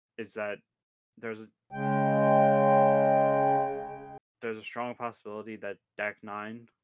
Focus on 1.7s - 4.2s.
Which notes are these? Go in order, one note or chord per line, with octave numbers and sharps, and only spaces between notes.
C#3 G#3 G5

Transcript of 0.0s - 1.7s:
is that there's a